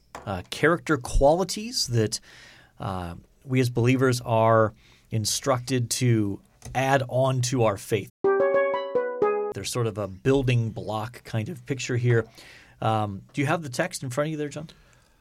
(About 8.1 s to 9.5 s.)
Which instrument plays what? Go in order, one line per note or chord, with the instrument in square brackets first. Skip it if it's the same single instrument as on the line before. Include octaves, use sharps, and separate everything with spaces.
[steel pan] G4
C#5
C#5
B5
B4
G#4